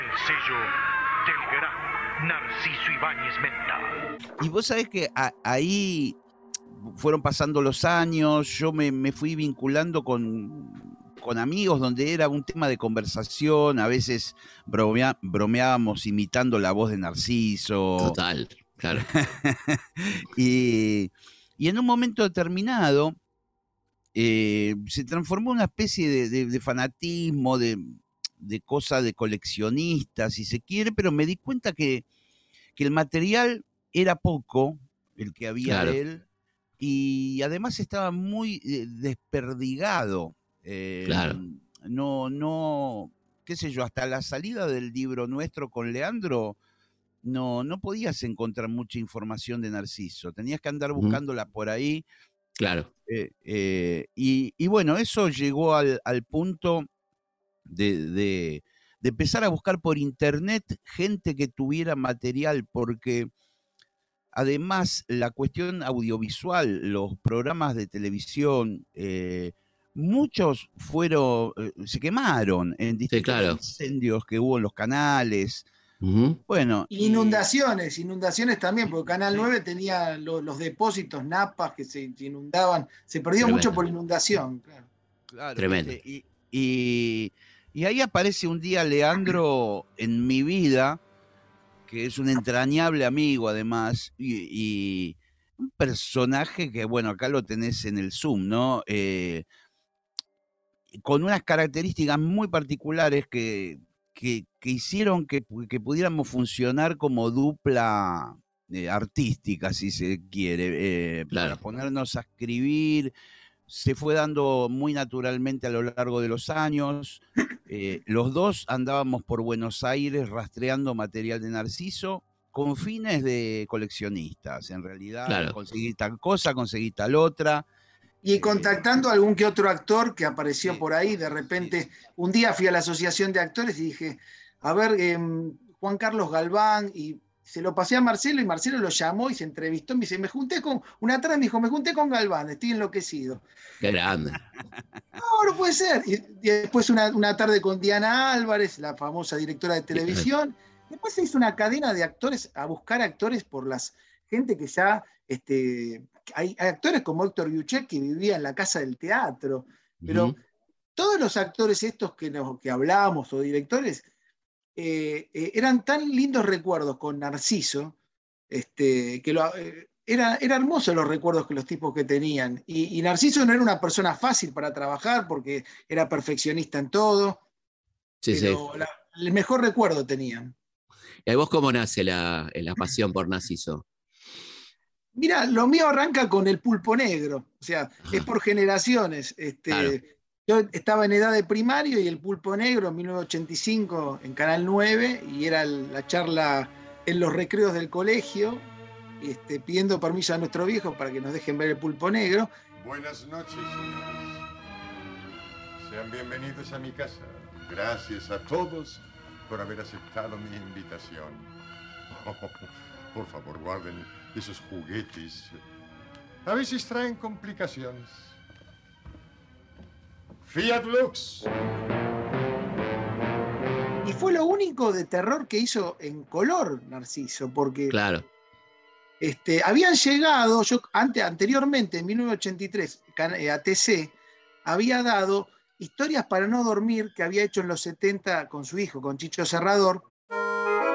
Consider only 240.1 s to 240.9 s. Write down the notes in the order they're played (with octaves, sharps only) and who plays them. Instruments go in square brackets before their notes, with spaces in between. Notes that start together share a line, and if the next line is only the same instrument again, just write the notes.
[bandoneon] G#3 A#4
[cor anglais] G#4
[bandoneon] C#4 E4 [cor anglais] B4